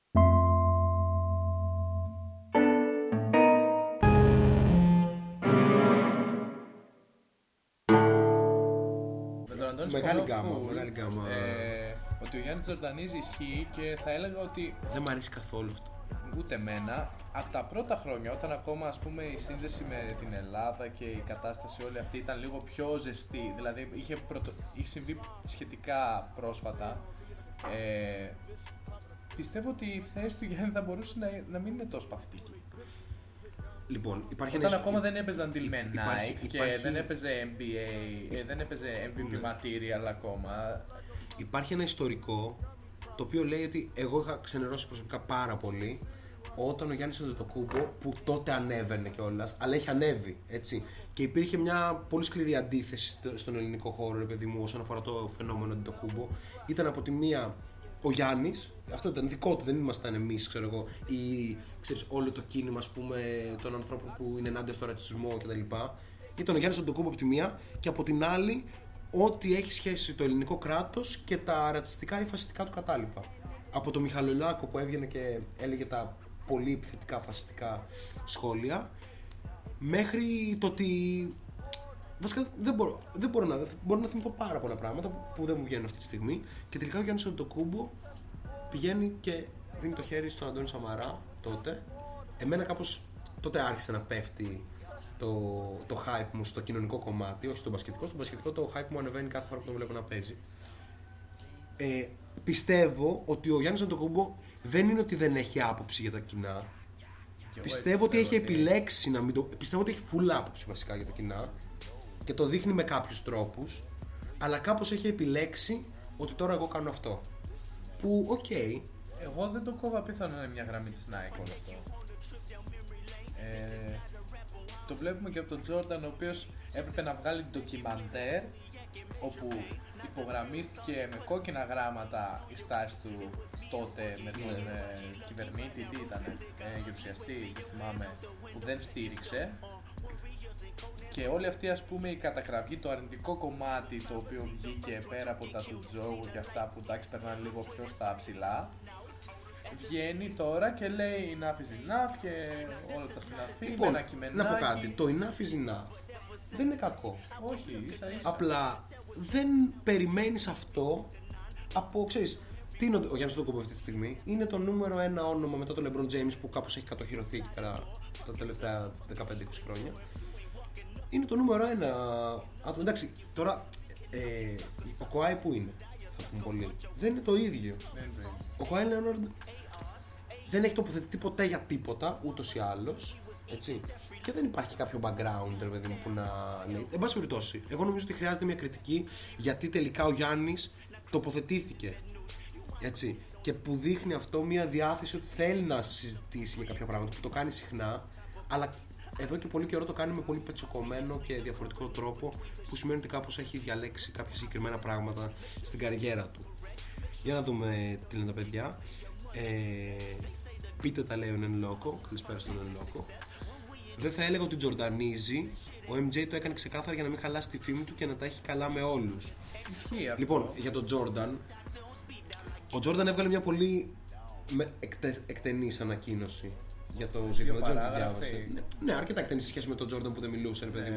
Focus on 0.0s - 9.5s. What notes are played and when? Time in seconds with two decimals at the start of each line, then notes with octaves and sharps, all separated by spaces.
0.15 F2 A3 E5 C6
2.55 B3 D4 A4
3.12 A2
3.33 B3 D#4 A#4
4.03 E1 C2 G#2 G#4
4.69 F3
5.43 A#2 C#3 E3 G3 G#3 B3
7.89 A2 D3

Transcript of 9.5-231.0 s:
Με τον Αντώνη Μεγάλη συμφωνώ γκάμα. full. Μεγάλη γκάμα. Ε, ότι ο Γιάννης Τζορντανίζει ισχύει και θα έλεγα ότι Δεν μου αρέσει καθόλου αυτό. ούτε εμένα, από τα πρώτα χρόνια, όταν ακόμα ας πούμε η σύνδεση με την Ελλάδα και η κατάσταση όλη αυτή ήταν λίγο πιο ζεστή, δηλαδή είχε, πρωτο... είχε συμβεί σχετικά πρόσφατα, ε, πιστεύω ότι η θέση του Γιάννη θα μπορούσε να, να μην είναι τόσο παυτική. Λοιπόν, υπάρχει Όταν ένα. ακόμα δεν έπαιζαν deal με υπάρχει- Nike και υπάρχει- δεν έπαιζε NBA, ε, δεν έπαιζε MVP material ακόμα. Υπάρχει ένα ιστορικό το οποίο λέει ότι εγώ είχα ξενερώσει προσωπικά πάρα πολύ όταν ο Γιάννης Αντετοκούμπο που τότε ανέβαινε κιόλας, αλλά έχει ανέβει, έτσι. Και υπήρχε μια πολύ σκληρή αντίθεση στο- στον ελληνικό χώρο, ρε παιδί μου, όσον αφορά το φαινόμενο Αντετοκούμπο. Ήταν από τη μία ο Γιάννης, αυτό ήταν δικό του, δεν ήμασταν εμείς, ξέρω εγώ, ή ξέρεις, όλο το κίνημα, ας πούμε, των ανθρώπων που είναι ενάντια στο ρατσισμό κτλ. Ήταν ο Γιάννης Αντετοκούμπο από τη μία και από την άλλη ό,τι έχει σχέση το ελληνικό κράτος και τα ρατσιστικά ή φασιστικά του κατάλοιπα. Από το Μιχαλολιάκο που έβγαινε και έλεγε τα πολύ επιθετικά φασιστικά σχόλια μέχρι το ότι Βασικά δεν μπορώ, δεν μπορώ να μπορώ να θυμηθώ πάρα πολλά πράγματα που, που δεν μου βγαίνουν αυτή τη στιγμή. Και τελικά ο Γιάννης Αντοκούμπο πηγαίνει και δίνει το χέρι στον Αντώνη Σαμαρά τότε. Εμένα κάπως τότε άρχισε να πέφτει το, το hype μου στο κοινωνικό κομμάτι, όχι στο μπασκετικό. Στο μπασκετικό το hype μου ανεβαίνει κάθε φορά που τον βλέπω να παίζει. Ε, πιστεύω ότι ο Γιάννης Αντετοκούνμπο δεν είναι ότι δεν έχει άποψη για τα κοινά. Πιστεύω ότι έχει επιλέξει να μην το. Πιστεύω ότι έχει full άποψη βασικά για τα κοινά και το δείχνει με κάποιους τρόπους, αλλά κάπως έχει επιλέξει ότι τώρα εγώ κάνω αυτό. Που, οκ, Εγώ δεν το κόβω πιθανό να είναι μια γραμμή της Nike όλο αυτό. Ε, το βλέπουμε και από τον Τζόρνταν ο οποίος έπρεπε να βγάλει ντοκιμαντέρ όπου υπογραμμίστηκε με κόκκινα γράμματα η στάση του τότε με τον ε, κυβερνήτη, τι ήταν, ε, γεωψιαστή, δεν θυμάμαι, που δεν στήριξε και όλη αυτή ας πούμε η κατακραυγή, το αρνητικό κομμάτι το οποίο βγήκε πέρα από τα του τζόγου και αυτά που εντάξει περνάνε λίγο πιο στα ψηλά βγαίνει τώρα και λέει enough is enough και όλα τα συναφή λοιπόν, με ένα κειμενάκι. να πω κάτι. Το enough is enough δεν είναι κακό. Όχι, ίσα ίσα. Απλά δεν περιμένεις αυτό από, ξέρεις, τι είναι ο ο Γιάννης Τοκούμπο αυτή τη στιγμή. Είναι το νούμερο ένα όνομα μετά τον LeBron James που κάπως έχει κατοχυρωθεί εκεί πέρα τα τελευταία 15-20 χρόνια. Είναι το νούμερο ένα άτομο. Εντάξει, τώρα ε, ο Κοάι που είναι, θα πούμε πολύ. Δεν είναι το ίδιο. Δεν είναι. Ο Κοάι Λέοναρντ δεν έχει τοποθετηθεί ποτέ για τίποτα, ούτως ή άλλως. Έτσι. Και δεν υπάρχει κάποιο background, ρε παιδί μου, που να λέει. Εν πάση περιπτώσει, εγώ νομίζω ότι χρειάζεται μια κριτική γιατί τελικά ο Γιάννης τοποθετήθηκε. Έτσι. Και που δείχνει αυτό μια διάθεση ότι θέλει να συζητήσει για κάποια πράγματα που το κάνει συχνά, αλλά εδώ και πολύ καιρό το κάνει με πολύ πετσοκομμένο και διαφορετικό τρόπο, που σημαίνει ότι κάπως έχει διαλέξει κάποια συγκεκριμένα πράγματα στην καριέρα του. Για να δούμε τι λένε τα παιδιά. Ε, πείτε τα λέει ο Νεν Λόκο. Καλησπέρα στον Νεν Λόκο. Δεν θα έλεγα ότι τζορντανίζει. Ο MJ το έκανε ξεκάθαρα για να μην χαλάσει τη φήμη του και να τα έχει καλά με όλους. Ισχύει αυτό. Λοιπόν, για τον Τζόρνταν. Ο Τζόρνταν έβγαλε μια πολύ με- εκτε, εκτενής ανακοίνωση για το ζήτημα. Δεν ξέρω αν τη παράγραφοι. διάβασε. Ναι, ναι, αρκετά εκτενής σε σχέση με τον Τζόρνταν που δεν μιλούσε, ρε παιδί Ναι,